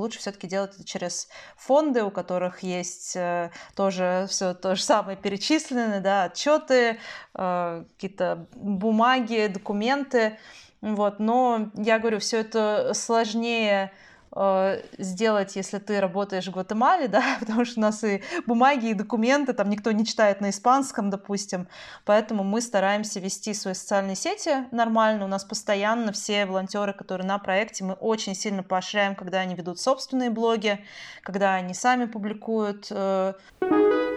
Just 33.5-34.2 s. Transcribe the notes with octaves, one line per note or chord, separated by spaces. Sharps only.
F#4
D#4 G#4
B4